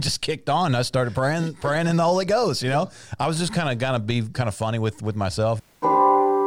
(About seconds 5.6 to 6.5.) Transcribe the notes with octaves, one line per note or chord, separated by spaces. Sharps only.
D4 G4 B4 C5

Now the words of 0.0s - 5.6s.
just kicked on. I started praying, praying in the Holy Ghost. You know, I was just kind of gonna be kind of funny with with myself.